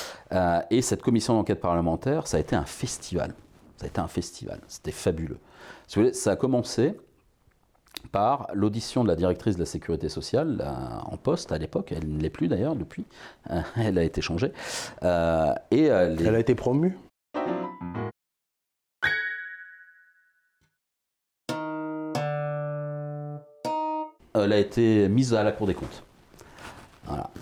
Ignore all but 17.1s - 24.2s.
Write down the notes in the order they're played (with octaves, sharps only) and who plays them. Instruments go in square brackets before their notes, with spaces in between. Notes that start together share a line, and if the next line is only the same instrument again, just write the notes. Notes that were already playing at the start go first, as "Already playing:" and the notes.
[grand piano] D4 D#4 F#4 C5 E5 G5
F3 F#3 C4 D4 E4
B5
F2
A2 G#3 A#3 F#4
[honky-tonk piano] F#6 G#6 A#6 C#7
[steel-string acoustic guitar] D#3
D3
D#4